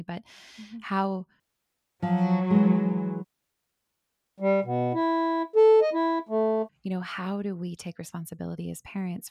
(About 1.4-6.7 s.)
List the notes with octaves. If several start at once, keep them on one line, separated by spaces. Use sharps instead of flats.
F3 F#3
E3 G#3
G3
B2
E4
A4
D#5
E4
A3